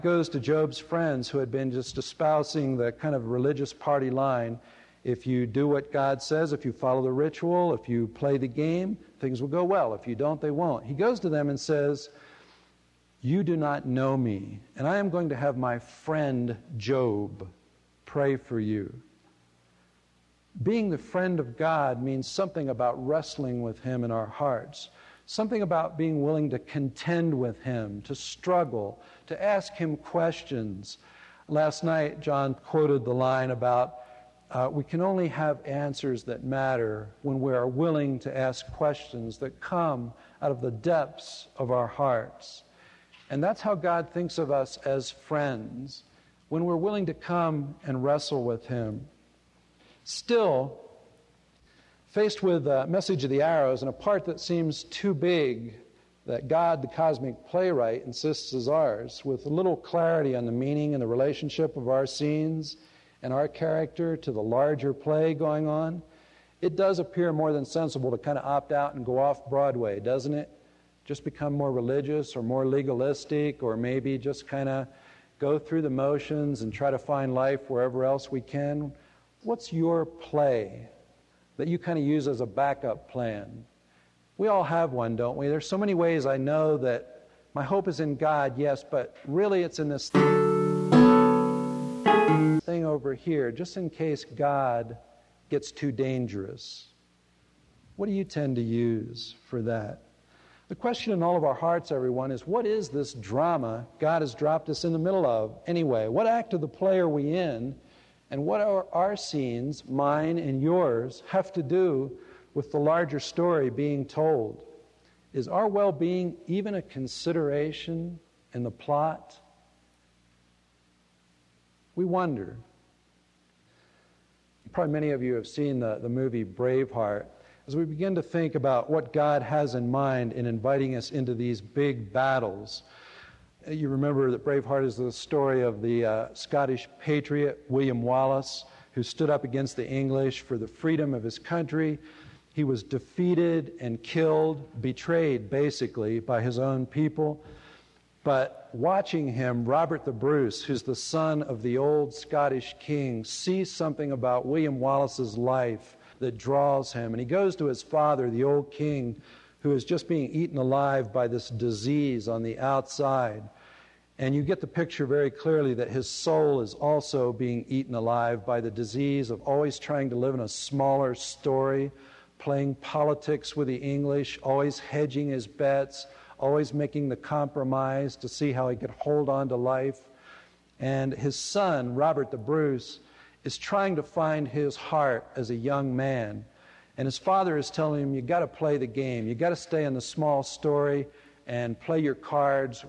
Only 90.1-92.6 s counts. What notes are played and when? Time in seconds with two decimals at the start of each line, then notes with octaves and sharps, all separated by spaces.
90.15 D3 F#3 A4
90.92 B3 A4 C#5
92.06 A3 G#4
92.28 D#3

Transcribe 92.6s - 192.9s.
thing over here, just in case God gets too dangerous. What do you tend to use for that? The question in all of our hearts, everyone, is what is this drama God has dropped us in the middle of anyway? What act of the play are we in? And what are our scenes, mine and yours, have to do with the larger story being told? Is our well being even a consideration in the plot? We wonder. Probably many of you have seen the, the movie Braveheart. As we begin to think about what God has in mind in inviting us into these big battles, you remember that Braveheart is the story of the uh, Scottish patriot William Wallace, who stood up against the English for the freedom of his country. He was defeated and killed, betrayed basically by his own people. But watching him, Robert the Bruce, who's the son of the old Scottish king, sees something about William Wallace's life that draws him. And he goes to his father, the old king, who is just being eaten alive by this disease on the outside. And you get the picture very clearly that his soul is also being eaten alive by the disease of always trying to live in a smaller story, playing politics with the English, always hedging his bets, always making the compromise to see how he could hold on to life. And his son, Robert the Bruce, is trying to find his heart as a young man. And his father is telling him, You've got to play the game. You've got to stay in the small story and play your cards